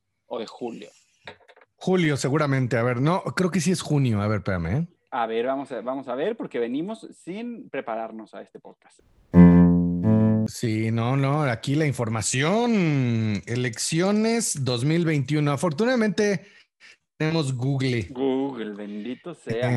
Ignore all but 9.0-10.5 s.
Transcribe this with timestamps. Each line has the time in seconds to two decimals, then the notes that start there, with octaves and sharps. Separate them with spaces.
9.34 F2
10.04 A2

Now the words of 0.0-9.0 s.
o de julio. Julio, seguramente. A ver, no, creo que sí es junio. A ver, espérame. ¿eh? A ver, vamos a, vamos a ver, porque venimos sin prepararnos a este podcast.